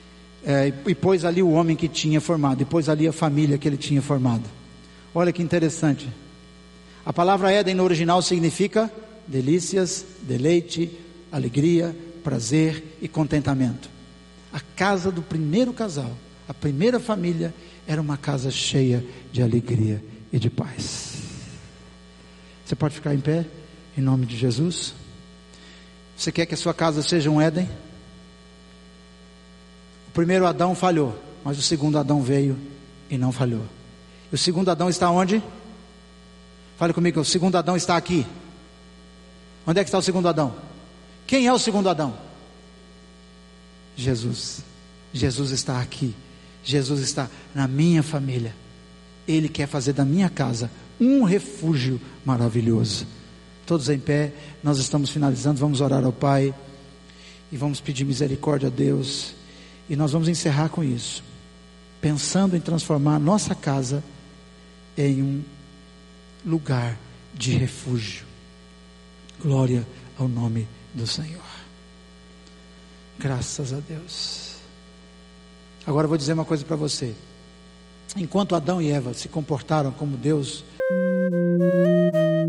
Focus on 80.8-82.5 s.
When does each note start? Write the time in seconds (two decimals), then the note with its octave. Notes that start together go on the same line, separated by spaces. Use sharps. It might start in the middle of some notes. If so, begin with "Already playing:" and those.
Already playing: C5
80.90 F#3
81.31 F3 C5
81.58 C#5
81.73 F3
81.85 D#5
82.13 E3 D#5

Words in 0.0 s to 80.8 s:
é, e pôs ali o homem que tinha formado, e pôs ali a família que ele tinha formado. Olha que interessante. A palavra Éden no original significa delícias, deleite, alegria, prazer e contentamento. A casa do primeiro casal, a primeira família, era uma casa cheia de alegria e de paz. Você pode ficar em pé, em nome de Jesus? Você quer que a sua casa seja um Éden? O primeiro Adão falhou, mas o segundo Adão veio e não falhou. E o segundo Adão está onde? Fale comigo, o segundo Adão está aqui. Onde é que está o segundo Adão? Quem é o segundo Adão? Jesus. Jesus está aqui. Jesus está na minha família. Ele quer fazer da minha casa um refúgio maravilhoso. Todos em pé, nós estamos finalizando, vamos orar ao Pai e vamos pedir misericórdia a Deus. E nós vamos encerrar com isso, pensando em transformar nossa casa em um lugar de refúgio. Glória ao nome do Senhor. Graças a Deus. Agora eu vou dizer uma coisa para você. Enquanto Adão e Eva se comportaram como Deus